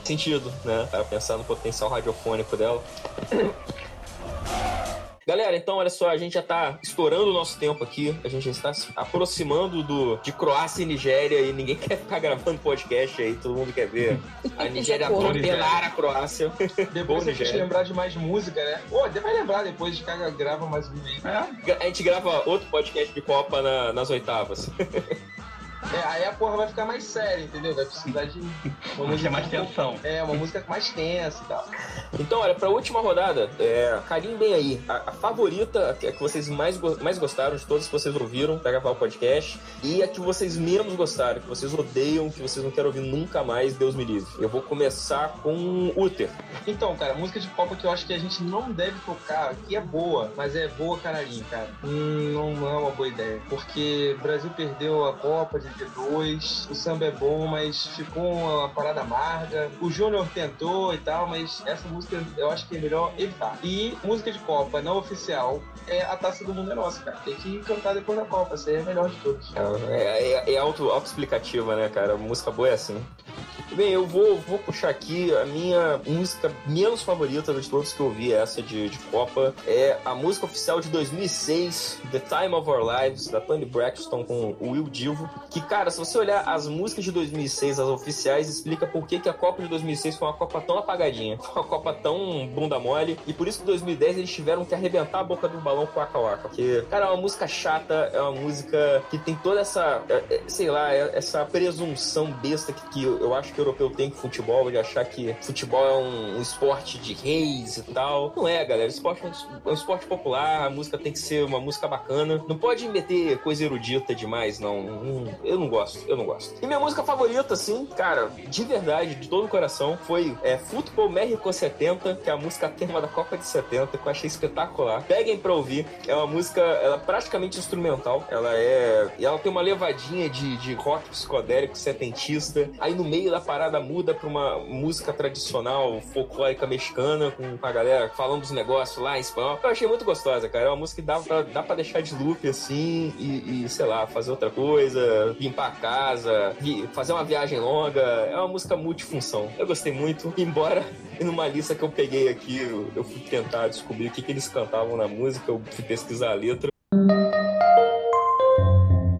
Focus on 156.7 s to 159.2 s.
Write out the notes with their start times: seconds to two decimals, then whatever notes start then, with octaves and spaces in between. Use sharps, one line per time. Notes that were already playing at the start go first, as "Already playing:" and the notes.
156.92 G3
157.09 D#5
157.33 D#5
157.61 F5
157.77 A#4
158.13 C6
158.40 C5
158.58 F#2
158.90 F2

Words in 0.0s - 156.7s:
Sentido, né? Para pensar no potencial radiofônico dela. Galera, então olha só, a gente já tá estourando o nosso tempo aqui. A gente está se aproximando do, de Croácia e Nigéria e ninguém quer ficar gravando podcast aí, todo mundo quer ver a Nigéria atropelar a Croácia. Boa, Depois quis Nigéria. lembrar de mais música, né? Pô, até vai lembrar depois de que grava mais um aí. A gente grava outro podcast de Copa na- nas oitavas. É, aí a porra vai ficar mais séria, entendeu? Vai precisar de uma música mais tensão. É, uma música mais tensa e tal. Então, olha, pra última rodada, é, carimbem aí. A, a favorita, a que vocês mais, go- mais gostaram de todas que vocês ouviram pra gravar o podcast. E a que vocês menos gostaram, que vocês odeiam, que vocês não querem ouvir nunca mais, Deus me livre. Eu vou começar com Uther. Então, cara, música de Copa que eu acho que a gente não deve tocar, que é boa, mas é boa canarinho, cara. Hum, não, não é uma boa ideia. Porque o Brasil perdeu a Copa de 82, o samba é bom, mas ficou uma parada amarga. O Júnior tentou e tal, mas essa música eu acho que é melhor evitar. E música de Copa não oficial é a Taça do Mundo é Nossa, cara. Tem que cantar depois da Copa, essa é a melhor de todos. É, é, é auto, auto-explicativa, né, cara? música boa é assim. Bem, eu vou, vou puxar aqui a minha música menos favorita de todos que eu ouvi, essa de, de Copa. É a música oficial de 2006, The Time of Our Lives, da Tony Braxton com o Will Divo. Que, cara, se você olhar as músicas de 2006, as oficiais, explica por que, que a Copa de 2006 foi uma Copa tão apagadinha. Foi uma Copa tão bunda mole. E por isso que em 2010 eles tiveram que arrebentar a boca do balão com a Waka Waka. Porque, cara, é uma música chata, é uma música que tem toda essa, é, é, sei lá, é- essa presunção besta que, que eu acho que o europeu tem com futebol, de achar que futebol é um, um esporte de reis e tal. Não é, galera. Esporte é um, é um esporte popular, a música tem que ser uma música bacana. Não pode meter coisa erudita demais, não. Hum, Eu não gosto, eu não gosto. E minha música favorita, assim, cara, de verdade, de todo o coração, foi é, Futebol México 70, que é a música tema da Copa de 70, que eu achei espetacular. Peguem pra ouvir. É uma música, ela é praticamente instrumental. Ela é. E ela tem uma levadinha de, de rock psicodélico setentista. Aí no meio da parada muda pra uma música tradicional, folclórica mexicana, com a galera falando dos negócios lá em espanhol. Eu achei muito gostosa, cara. É uma música que dá pra, dá pra deixar de loop assim e, e, sei lá, fazer outra coisa, limpar a casa, fazer uma viagem longa. É uma música multifunção. Eu gostei muito, embora numa lista que eu peguei aqui, eu, eu fui tentar descobrir o que, que eles cantavam na música, eu fui pesquisar a letra.